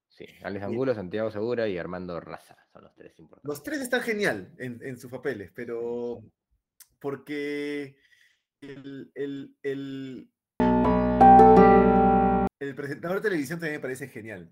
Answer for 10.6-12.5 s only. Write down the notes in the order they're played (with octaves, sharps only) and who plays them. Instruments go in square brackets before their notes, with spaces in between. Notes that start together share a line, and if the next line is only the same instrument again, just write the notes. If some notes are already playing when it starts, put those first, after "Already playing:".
Already playing: [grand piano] B1 [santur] A5
[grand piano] B1 [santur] B5
[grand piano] B1 [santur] G5
[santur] A4
[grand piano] G3 [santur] G4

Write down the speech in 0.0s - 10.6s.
Sí, Alex Angulo, Santiago Segura y Armando Raza son los tres importantes. Los tres están genial en, en sus papeles, pero porque el,